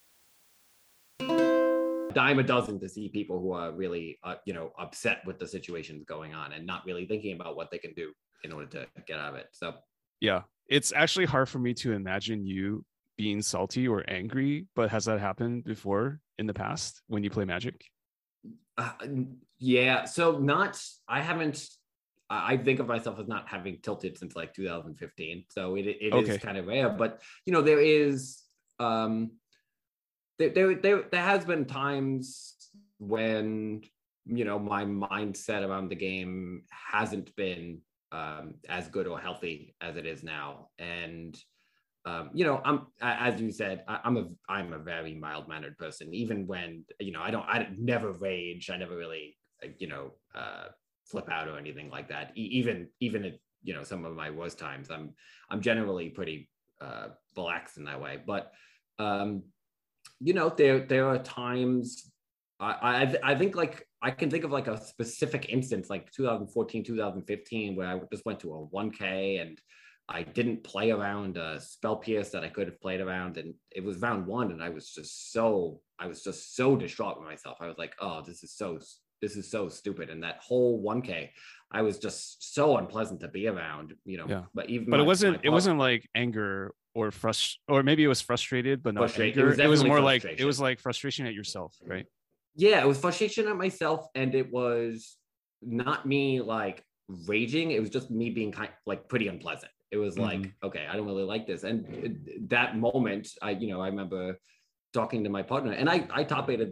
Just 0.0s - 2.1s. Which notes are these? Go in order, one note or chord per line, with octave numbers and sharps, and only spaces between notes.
C4
E4
C5